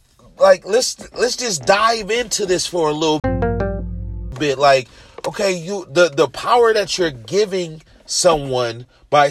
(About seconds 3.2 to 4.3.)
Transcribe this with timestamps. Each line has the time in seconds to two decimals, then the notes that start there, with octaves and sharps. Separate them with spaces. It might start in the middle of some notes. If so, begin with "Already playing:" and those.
3.24 A1 G2 F3 C4
3.42 A#3
3.60 G3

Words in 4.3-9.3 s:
bit. Like, okay, you the, the power that you're giving someone by